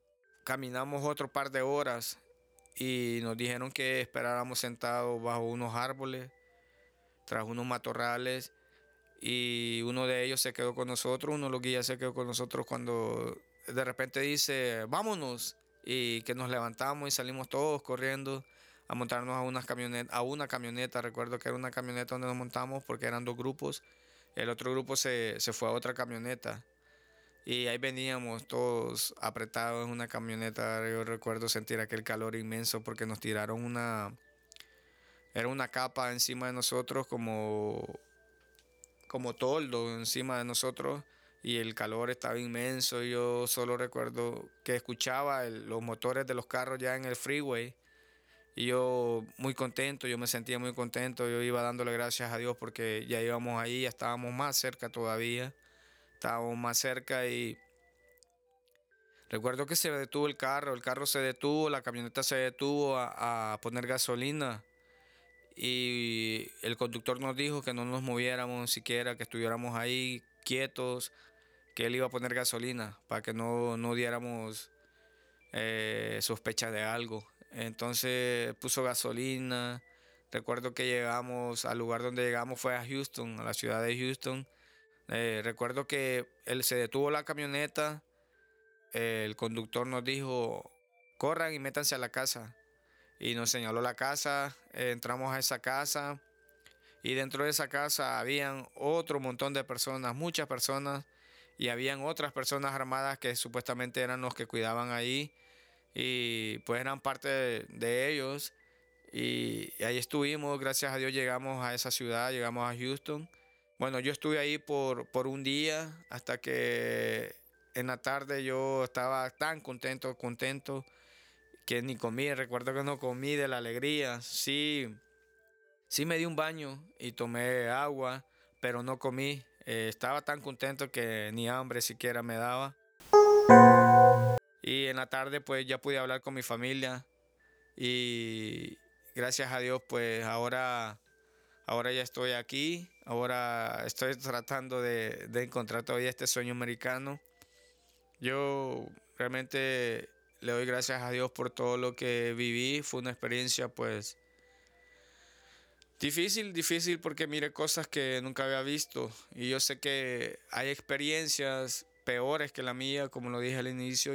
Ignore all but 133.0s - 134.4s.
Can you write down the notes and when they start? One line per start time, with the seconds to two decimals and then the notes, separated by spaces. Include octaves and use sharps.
133.13 G#4
133.49 A#2 B4 C5 F#5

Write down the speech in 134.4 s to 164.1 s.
Y en la tarde pues ya pude hablar con mi familia y gracias a Dios pues ahora, ahora ya estoy aquí, ahora estoy tratando de, de encontrar todavía este sueño americano. Yo realmente le doy gracias a Dios por todo lo que viví, fue una experiencia pues Difícil, difícil porque mire cosas que nunca había visto. Y yo sé que hay experiencias peores que la mía, como lo dije al inicio,